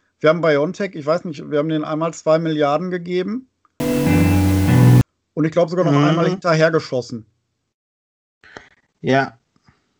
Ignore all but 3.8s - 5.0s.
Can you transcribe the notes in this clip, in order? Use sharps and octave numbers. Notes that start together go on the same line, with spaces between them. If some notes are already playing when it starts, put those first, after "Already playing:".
Already playing: D3 B3 E4
F#2 E3 D4
B2 F#3 B3 D4 F#4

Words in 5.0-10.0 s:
und ich glaube sogar noch mhm. einmal hinterhergeschossen. Ja.